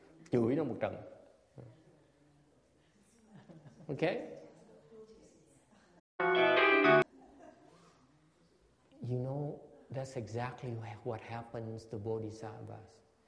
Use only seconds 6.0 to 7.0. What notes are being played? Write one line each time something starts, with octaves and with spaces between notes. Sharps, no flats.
F3 F#4
B2 E4 E5
G4 G#4 C5 D#5
D4
D2 F#4 E5 G#5 D6 D#6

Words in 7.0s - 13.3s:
You know that's exactly what happens to bodhisattvas